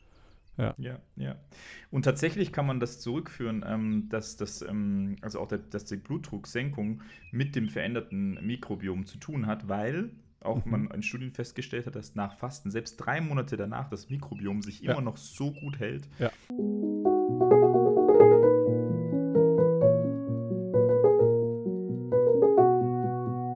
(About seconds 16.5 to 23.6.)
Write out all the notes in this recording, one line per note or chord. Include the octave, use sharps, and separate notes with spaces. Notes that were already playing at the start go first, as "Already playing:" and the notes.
Already playing: B3
G#3
D#4
D#4 F#4
B2
F#4
B2 G#4
F#4
A#3 F#4
G#4
D#4 F#4
G#4
A#4
A#2 G#4
A#4
D#4 B4
A#2
E3
C#4
E3 A#4
E3 B4
A#2 C#5
C#4
A#2
F#3
A#2 B4
B4
A#3
G#4
A#2 A#4
A#3
F#3
B2
B2 B4
A#4
C#4
G#4
B2 F#4
B2
B2
B2